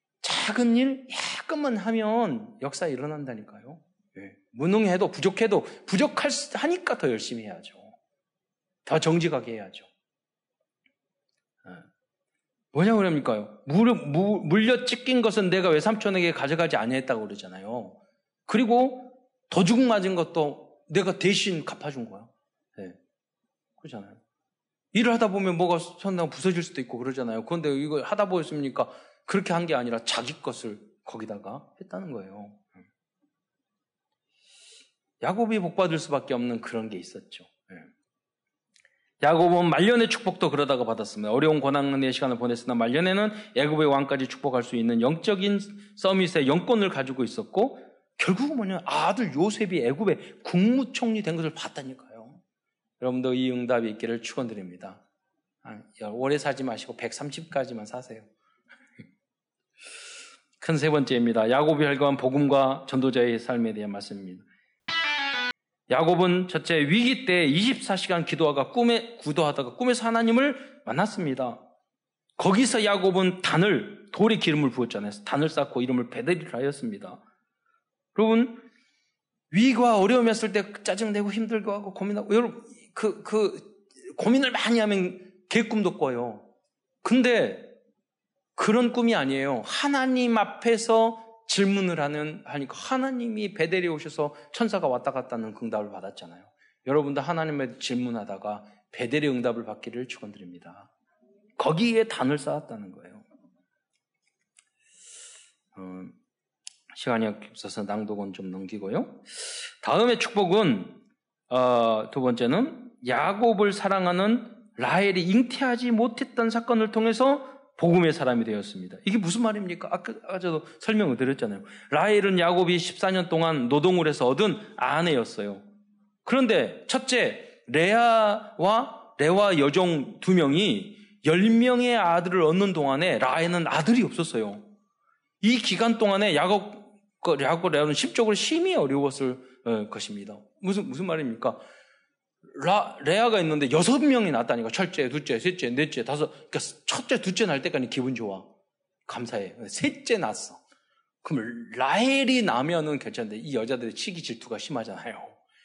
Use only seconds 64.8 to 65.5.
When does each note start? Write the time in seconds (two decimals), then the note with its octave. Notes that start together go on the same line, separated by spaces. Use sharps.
64.89 E4
65.04 D4
65.18 C#4
65.33 B3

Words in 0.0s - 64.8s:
작은 일 약간만 하면 역사 일어난다니까요. 네. 무능해도 부족해도 부족할 하니까 더 열심히 해야죠. 더 정직하게 해야죠. 네. 뭐냐고 그럽니까요? 물, 물, 물려 찢긴 것은 내가 외삼촌에게 가져가지 아니했다고 그러잖아요. 그리고 더 죽음 맞은 것도 내가 대신 갚아준 거야. 네. 그렇잖아요. 일을 하다 보면 뭐가 손나고 부서질 수도 있고 그러잖아요. 그런데 이거 하다 보였습니까? 그렇게 한 게 아니라 자기 것을 거기다가 했다는 거예요. 야곱이 복받을 수밖에 없는 그런 게 있었죠. 예. 야곱은 말년의 축복도 그러다가 받았습니다. 어려운 고난의 시간을 보냈으나 말년에는 야곱의 왕까지 축복할 수 있는 영적인 서밋의 영권을 가지고 있었고 결국은 뭐냐 아들 요셉이 애굽의 국무총리 된 것을 봤다니까요. 여러분도 이 응답이 있기를 축원드립니다. 아, 오래 살지 마시고 130까지만 사세요. 큰 세 번째입니다. 야곱이 혈관 복음과 전도자의 삶에 대한 말씀입니다.